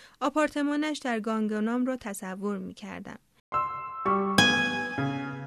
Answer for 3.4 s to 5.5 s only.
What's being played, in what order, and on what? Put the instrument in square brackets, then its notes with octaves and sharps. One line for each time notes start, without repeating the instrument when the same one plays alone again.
[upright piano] C6 E6
G3 C#6
[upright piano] B3 [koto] G#5
[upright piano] C#3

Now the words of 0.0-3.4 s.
آپارتمانش در گانگانام را تصور می کردم.